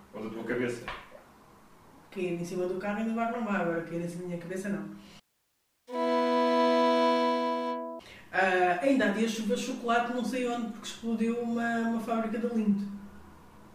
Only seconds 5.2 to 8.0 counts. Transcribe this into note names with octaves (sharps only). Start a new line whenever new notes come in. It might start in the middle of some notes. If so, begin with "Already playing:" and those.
B3 E4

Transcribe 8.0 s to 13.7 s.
Ah, ainda há dias choveu chocolate não sei onde porque explodiu uma, uma fábrica de lindo.